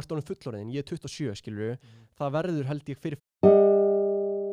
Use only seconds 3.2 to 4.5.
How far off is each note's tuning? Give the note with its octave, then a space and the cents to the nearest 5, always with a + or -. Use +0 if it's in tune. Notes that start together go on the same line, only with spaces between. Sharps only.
G3 +30 D#5 +25 F#5 +0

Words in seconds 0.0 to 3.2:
ert orðin fullorðin, ég er 27, skilur það verður held ég fyrir